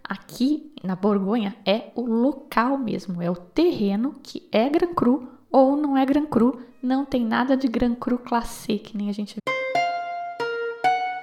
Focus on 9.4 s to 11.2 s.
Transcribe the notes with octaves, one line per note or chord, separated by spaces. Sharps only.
C5
F5
A#4
F#5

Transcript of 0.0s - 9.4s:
Aqui na Borgonha é o local mesmo, é o terreno que é Gran Cru ou não é Gran Cru, não tem nada de Gran Cru Classé, que nem a gente